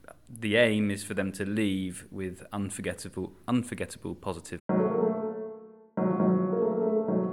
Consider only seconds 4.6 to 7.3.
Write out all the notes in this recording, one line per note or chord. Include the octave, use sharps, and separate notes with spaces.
F#3
A3
A#3
A3
F#3
F3
F#3
A#3
A3
A#3
A3
A3
F#3